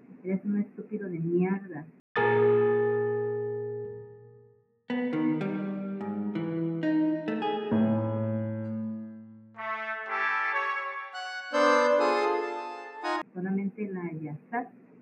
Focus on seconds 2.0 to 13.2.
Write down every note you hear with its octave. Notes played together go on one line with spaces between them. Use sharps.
A#2 G#4 A#4 D#6 A6
B3
D#3
G3
G#2
E3
D#4
A3
G#4
A2
A3
C#4 E4 G4 A4
C#5
F#5 F#6
B3 D4 C5 D5 E6 G6
F4 G#4 A4 C6 D#6
A5
D#4 F4 F#5 G#5 A#5 D#6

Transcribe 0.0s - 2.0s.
eres un estúpido de mierda.